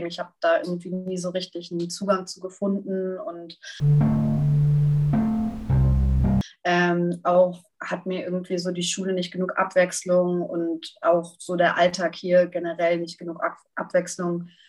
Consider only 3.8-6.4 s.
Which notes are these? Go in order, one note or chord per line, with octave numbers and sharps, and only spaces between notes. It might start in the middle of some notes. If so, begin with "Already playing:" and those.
Already playing: D3
A3 C4
A3 C4
C2 C3
G3 A#3